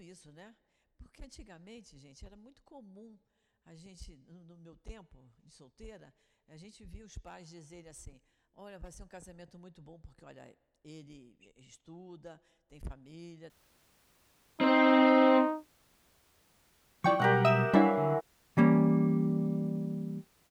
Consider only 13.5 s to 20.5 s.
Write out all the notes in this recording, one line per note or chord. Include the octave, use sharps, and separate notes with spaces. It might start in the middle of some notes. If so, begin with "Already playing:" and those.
C4 D#4 C5
F3 G3 E4 D5 G5 C#6
B2 F#3 G3 G4 A#4 F#5
E5 D#6 E7
E3 F#3 G3 D4 E4 E5 F5
D3
E3 G3 A#3 C#4